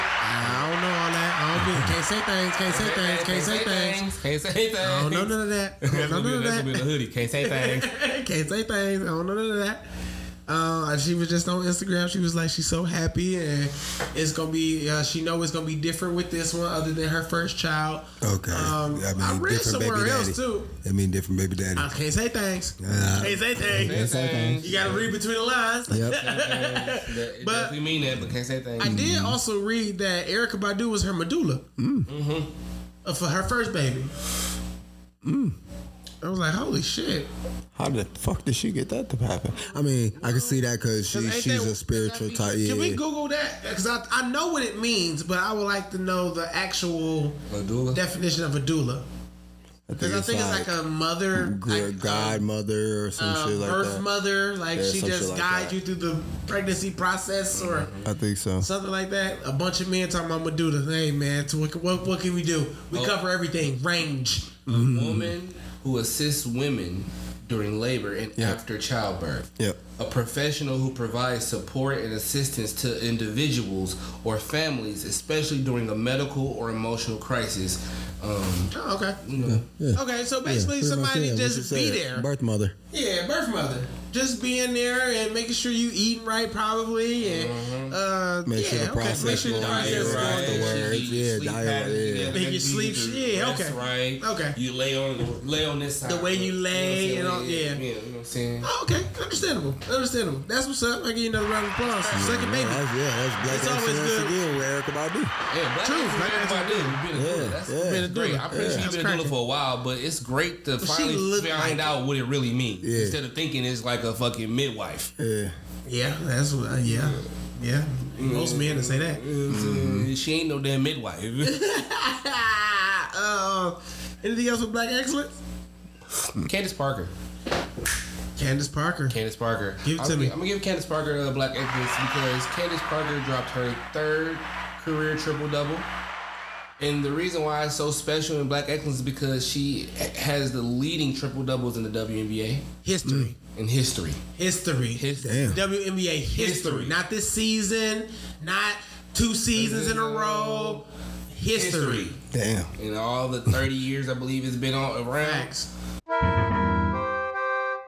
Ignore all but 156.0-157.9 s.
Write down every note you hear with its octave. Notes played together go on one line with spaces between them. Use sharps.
E4 A#4 E5
F2 G#2
F2 G#2
E2 G2 E4 A#4 E5
G4 C5 G5
G4 C5 G5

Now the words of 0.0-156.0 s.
I don't know all that. I don't be, can't say things. Can't say things. Can't say things. Can't say things. I don't know none of that. I don't gonna know be, none that's of gonna be the that. hoodie. Can't say things. Can't say things. I don't know none of that. Uh, she was just on Instagram. She was like, she's so happy, and it's gonna be. Uh, she know it's gonna be different with this one, other than her first child. Okay. Um, I mean, I read different somewhere baby else too. I mean, different baby daddy. I can't say things. Uh, can't say things. Can't say things. You gotta read between the lines. Yep. It But- definitely mean that, but can't say things. I did also read that Erykah Badu was her medulla uh, for her first baby. I was like, holy shit! How the fuck did she get that to happen? I mean, I can see that because she, 'Cause ain't she's that- a spiritual type. Yeah. Can we Google that? Because I, I know what it means, but I would like to know the actual Medulla? definition of a doula. Because I think it's like, a mother, gr- like, uh, godmother or some uh, shit like birth that. mother, like Yeah, she just like guides that. you through the pregnancy process or I think so. something like that. A bunch of men talking about Medulla. Hey man, so what, what, what can we do? We Oh. cover everything. Range. A woman who assists women during labor and Yeah. after childbirth. Yep. A professional who provides support and assistance to individuals or families, especially during a medical or emotional crisis. Um, Oh, okay. you know, Yeah. Okay, so basically Yeah, somebody yeah, just be said. there. Birth mother. Yeah, birth mother. Just being there and making sure you eating right, probably, and uh, Make yeah, sure the okay. process Make sure the going process right. going. afterwards. Yeah, diet, patterns, yeah. you Make your you sleep- yeah, okay. Right. Okay. You lay on lay on this side. The way you lay You know and what I'm saying? all- yeah. You know what I'm saying? Oh, okay, understandable, understandable. That's what's up. I give you another round of applause. Second baby. that's, yeah, that's black It's always excellence good. again with Erykah Badu. Yeah, black True, True, black black excellence. Badu. You've been a Yeah, doula. That's yeah. Been a great. I'm pretty sure you've been a doula for a while, but it's great to she finally find like out what it really means Yeah. instead of thinking it's like a fucking midwife. Yeah. Yeah, that's what. Uh, yeah, yeah. Most men to say that. Uh, She ain't no damn midwife. uh, anything else with black excellence? Candace Parker. Candace Parker. Candace Parker. Give it I'm, to me. I'm gonna give Candace Parker a black excellence because Candace Parker dropped her third career triple double. And the reason why it's so special in Black Excellence is because she has the leading triple doubles in the WNBA History. Mm. in history. History. History. Damn. WNBA history. History. Not this season, not two seasons in a mm. row. History. History. Damn. In all the 30 years I believe it's been on around. Facts.